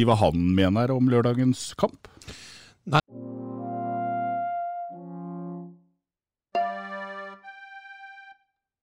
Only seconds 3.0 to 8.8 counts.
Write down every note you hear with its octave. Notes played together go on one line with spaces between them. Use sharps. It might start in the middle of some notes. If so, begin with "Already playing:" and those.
A#2 G3 C4
F5
F3 C#4
G3 D5 F5
G5